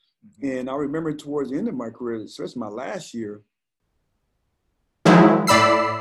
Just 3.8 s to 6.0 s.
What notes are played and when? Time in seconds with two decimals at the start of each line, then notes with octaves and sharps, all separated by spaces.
5.05 D#3 F3 F#3 G#3 E4
5.47 A2 D5 B5 E6 C7